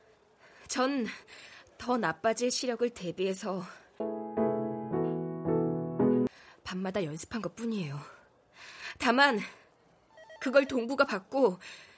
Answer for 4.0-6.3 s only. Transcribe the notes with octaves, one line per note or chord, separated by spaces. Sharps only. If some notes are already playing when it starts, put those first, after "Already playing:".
Already playing: A3 E4 G#4 B4
A3 E4 G#4 B4
E3 B3 F#4 A4
E3 B3 F#4 A4
B2 G#3 B3 F#4